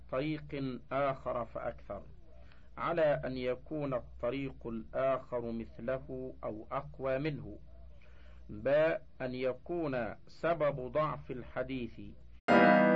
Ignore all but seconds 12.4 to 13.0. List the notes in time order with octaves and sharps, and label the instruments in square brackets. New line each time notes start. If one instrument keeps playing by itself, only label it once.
[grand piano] E3 G3 B3 D#4 F5